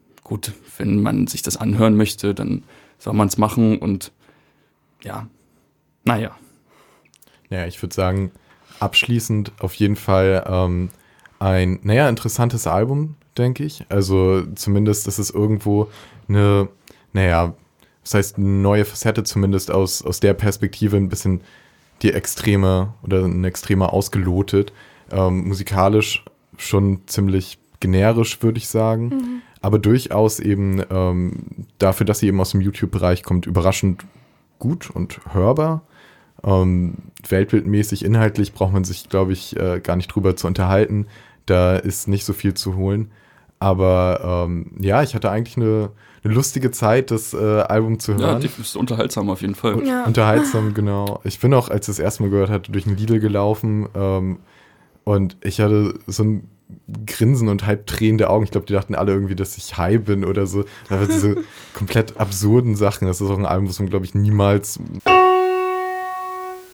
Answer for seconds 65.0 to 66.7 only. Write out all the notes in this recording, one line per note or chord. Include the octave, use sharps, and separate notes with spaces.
F#4 C#6 E7 F7